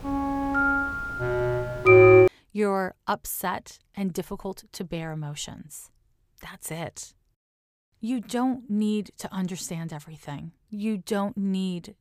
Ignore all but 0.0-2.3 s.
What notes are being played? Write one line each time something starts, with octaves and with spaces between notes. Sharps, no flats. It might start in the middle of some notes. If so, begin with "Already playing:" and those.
C#4
F6
B2
A2 F#4 D#6 D7